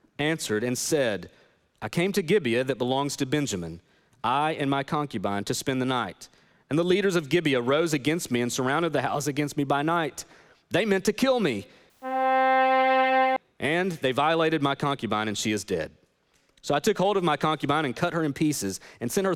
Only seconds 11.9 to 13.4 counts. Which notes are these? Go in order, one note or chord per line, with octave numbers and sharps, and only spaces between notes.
C4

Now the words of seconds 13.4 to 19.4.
and they violated my concubine, and she is dead. So I took hold of my concubine and cut her in pieces and sent her